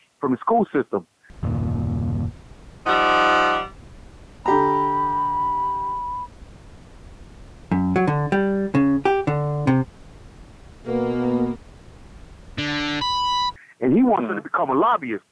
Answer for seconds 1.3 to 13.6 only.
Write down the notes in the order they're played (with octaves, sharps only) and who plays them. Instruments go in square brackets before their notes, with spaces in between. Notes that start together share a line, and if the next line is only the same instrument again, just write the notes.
[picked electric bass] F#1 D#2 A#2
[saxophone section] F3 G3 D#4 F#5
[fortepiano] D3 G4 A#5 [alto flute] B5
[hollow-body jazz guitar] F#2
F#3
D3
G3
C#3
G4
D3
C3
[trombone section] B2 B3 [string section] A#3
[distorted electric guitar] D3
B5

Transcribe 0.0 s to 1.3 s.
from the school system,